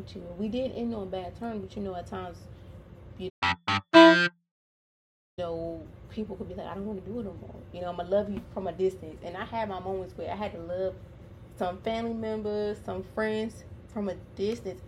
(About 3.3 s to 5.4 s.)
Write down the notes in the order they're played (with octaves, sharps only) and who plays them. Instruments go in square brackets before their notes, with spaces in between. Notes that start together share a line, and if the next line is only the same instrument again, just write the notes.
[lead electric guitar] F2
G2
[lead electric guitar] F3 [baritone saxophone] E4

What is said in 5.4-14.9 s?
know, people could be like, I don't want to do it no more. You know, I'm gonna love you from a distance, and I had my moments where I had to love some family members, some friends from a distance,